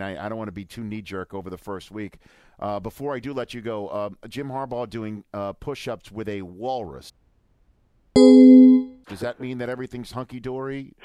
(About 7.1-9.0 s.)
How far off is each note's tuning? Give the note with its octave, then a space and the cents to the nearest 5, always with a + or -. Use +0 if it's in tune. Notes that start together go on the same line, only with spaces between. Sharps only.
C4 -30 G#4 +0 B4 +45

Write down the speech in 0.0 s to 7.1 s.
I, I don't want to be too knee jerk over the first week. Uh, before I do let you go, uh, Jim Harbaugh doing uh, push-ups with a walrus.